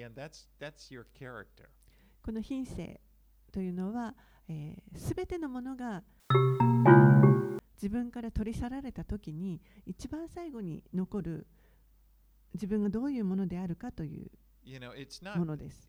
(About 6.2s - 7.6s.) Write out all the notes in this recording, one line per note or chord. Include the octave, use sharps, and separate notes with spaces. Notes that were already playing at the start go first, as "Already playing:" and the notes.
C3 G4 E6
B2 A#3 A#5
C#2 E4 F4 G#5
G4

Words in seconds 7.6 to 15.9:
自分から取り去られた時に一番最後に残る自分がどういうものであるかという know, ものです。